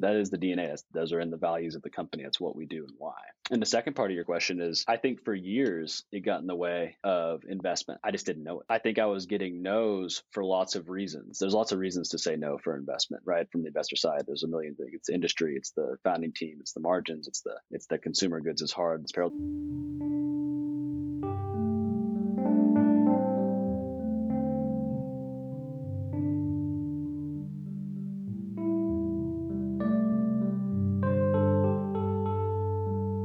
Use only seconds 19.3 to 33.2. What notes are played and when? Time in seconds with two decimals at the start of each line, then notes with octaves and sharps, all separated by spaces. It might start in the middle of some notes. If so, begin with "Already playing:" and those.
Already playing: D4
19.39 E2
19.70 C3
20.01 C3 D4
20.31 C3
20.61 C3
20.93 E2
21.23 G2 G4
21.54 A3
21.84 G3
22.16 G3
22.38 C4
22.45 A3 D4
22.76 A2 D4
23.07 G3 C4
23.37 G3
23.68 E2
23.99 A3
24.30 D3 C4
24.60 G3
24.90 C3
25.21 C3
25.52 D3
25.83 G2
26.13 D3 D4
26.44 E2
26.74 D3
27.05 D3
27.36 G3
27.66 G3
27.96 G3
28.28 A2
28.57 G3 E4
28.88 E2
29.19 C3
29.50 G3
29.80 A3 D5
30.11 C3
30.42 G3
30.72 G2
31.02 D3 C5
31.34 G2 A4
31.64 G3 G4
31.95 G2 A4
32.26 G2 A4
32.56 G2
32.86 G3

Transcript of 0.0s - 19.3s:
That is the DNA. That's, those are in the values of the company. That's what we do and why. And the second part of your question is I think for years it got in the way of investment. I just didn't know it. I think I was getting no's for lots of reasons. There's lots of reasons to say no for investment, right? From the investor side, there's a million things. It's industry, it's the founding team, it's the margins, it's the it's the consumer goods, it's hard, it's apparel.